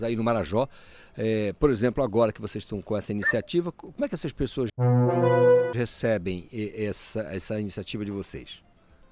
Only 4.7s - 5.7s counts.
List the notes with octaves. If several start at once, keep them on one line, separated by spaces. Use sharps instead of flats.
B2
F3
B4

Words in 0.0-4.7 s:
aí no Marajó? É, por exemplo, agora que vocês estão com essa iniciativa, como é que essas pessoas